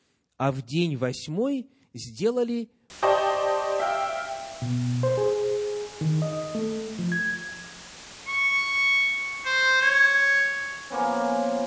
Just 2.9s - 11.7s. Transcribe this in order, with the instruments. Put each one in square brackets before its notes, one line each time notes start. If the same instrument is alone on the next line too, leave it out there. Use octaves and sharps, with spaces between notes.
[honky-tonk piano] G4 C5 D5 D#5 A5 C#6
E5 F5 G5
[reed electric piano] B2
C5
G#4
D#3
D#5
A3
F3
G#6
[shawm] C#6
C5
C#5
[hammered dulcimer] F3 A#3 B3 C#4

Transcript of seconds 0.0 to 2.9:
А в день восьмой сделали